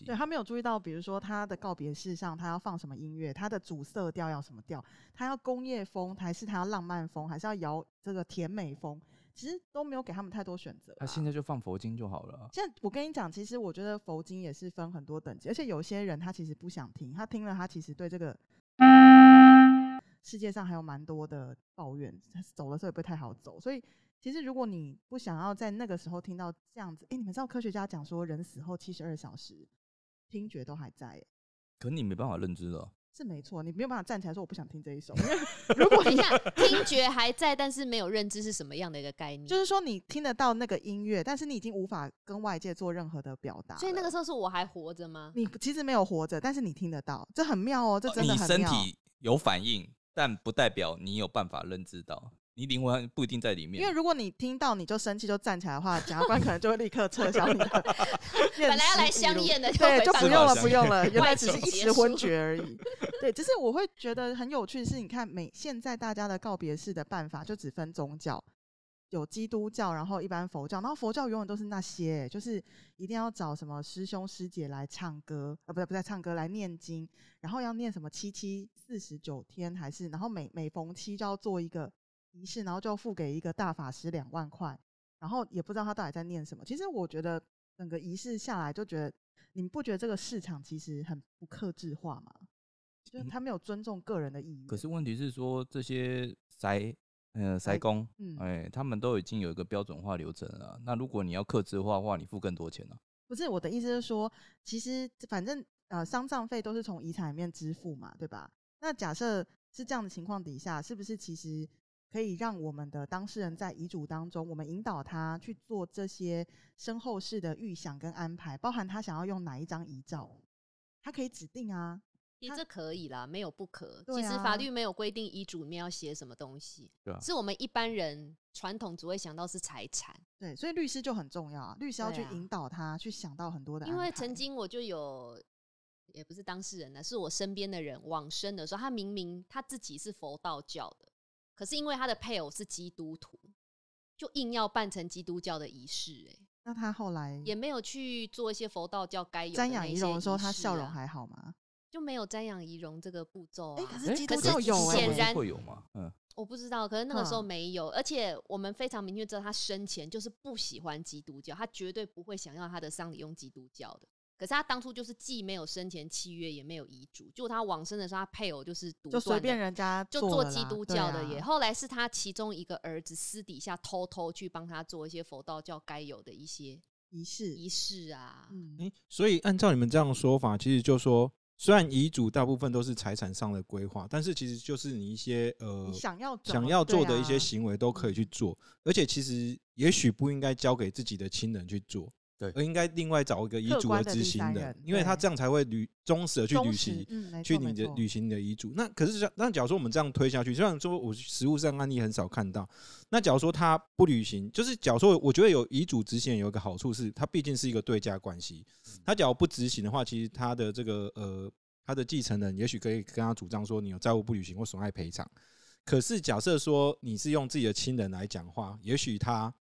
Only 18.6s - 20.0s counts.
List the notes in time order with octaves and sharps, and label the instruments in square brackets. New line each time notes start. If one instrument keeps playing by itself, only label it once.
[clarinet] C4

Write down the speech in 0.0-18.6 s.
对他没有注意到，比如说他的告别式上他要放什么音乐，他的主色调要什么调，他要工业风还是他要浪漫风，还是要摇这个甜美风，其实都没有给他们太多选择啊。他现在就放佛经就好了啊。现在我跟你讲，其实我觉得佛经也是分很多等级，而且有些人他其实不想听，他听了他其实对这个